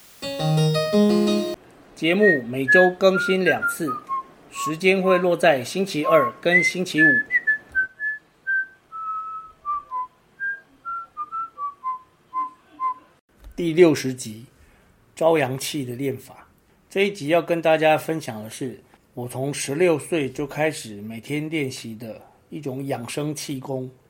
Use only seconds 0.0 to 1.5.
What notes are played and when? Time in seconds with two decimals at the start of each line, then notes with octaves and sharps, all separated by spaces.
0.23 C#4
0.39 D#3
0.57 A#4
0.74 D#5
0.93 G#3
1.09 F3
1.27 D#4